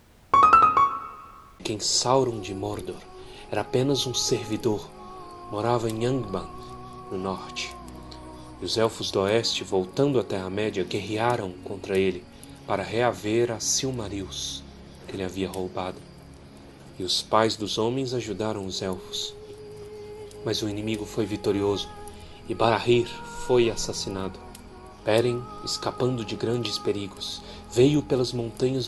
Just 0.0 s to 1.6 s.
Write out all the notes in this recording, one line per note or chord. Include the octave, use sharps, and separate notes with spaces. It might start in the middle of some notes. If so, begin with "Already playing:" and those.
C#6
D#6
E6
D#6
C#6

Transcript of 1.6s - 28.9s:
quem Sauron de Mordor era apenas um servidor, morava em Angband, no norte. E os elfos do oeste, voltando à Terra-média, guerrearam contra ele para reaver a Silmarils que ele havia roubado. E os pais dos homens ajudaram os elfos. Mas o inimigo foi vitorioso e Barahir foi assassinado. Beren, escapando de grandes perigos, veio pelas montanhas